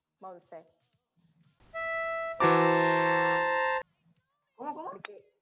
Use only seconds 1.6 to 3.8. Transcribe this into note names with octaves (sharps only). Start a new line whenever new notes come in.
E5
E3 F#4 C5 A5 A#5 D6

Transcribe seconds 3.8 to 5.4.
¿Cómo, cómo? Porque,